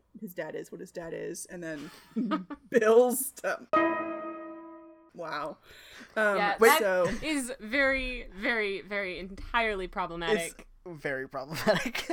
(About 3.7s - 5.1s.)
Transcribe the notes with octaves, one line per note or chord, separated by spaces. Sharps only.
E4 D#5